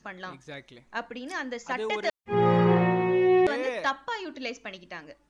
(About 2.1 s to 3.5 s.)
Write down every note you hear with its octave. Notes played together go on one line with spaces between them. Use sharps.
A#2 F3 G#4
F#4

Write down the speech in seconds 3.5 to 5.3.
வந்து தப்பா யூட்டிலைஸ் பண்ணிக்கிட்டாங்க.